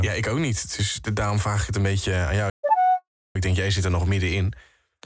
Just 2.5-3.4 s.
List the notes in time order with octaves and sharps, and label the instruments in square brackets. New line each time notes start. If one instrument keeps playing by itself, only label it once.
[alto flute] D5
A5
F#5